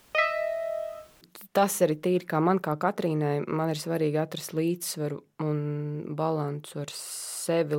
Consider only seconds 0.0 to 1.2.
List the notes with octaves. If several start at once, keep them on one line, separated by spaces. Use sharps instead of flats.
D#5 E5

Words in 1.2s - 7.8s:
tas arī tīri kā man, kā Katrīnai, man ir svarīgi atrast līdzsvaru un balansu ar sevi.